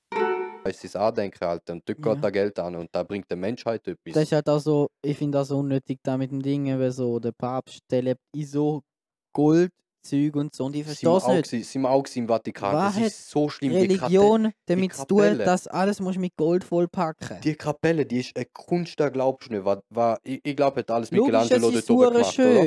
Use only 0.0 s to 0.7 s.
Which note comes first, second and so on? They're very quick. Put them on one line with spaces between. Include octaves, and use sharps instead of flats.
A#4 A4 F#4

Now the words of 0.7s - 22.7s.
ist sein Andenken, Alter. Und dort Ja. geht da Geld an und da bringt der Menschheit etwas. Das ist halt auch so, ich finde das so unnötig da mit dem Ding, weil so der Papst, der lebt in so Goldzeug und so und ich verstehe es auch, nicht. gewesen- sind wir auch im Vatikan. Was hat ist so schlimm. Die, Kapelle, Religion damit zu tun, dass alles musst mit Gold vollpacken. die Kapelle, die ist eine Kunst, da glaubst du nicht. Was, was, ich ich glaube, hat alles Logisch, Michelangelo dort oben gemacht, schön, oder?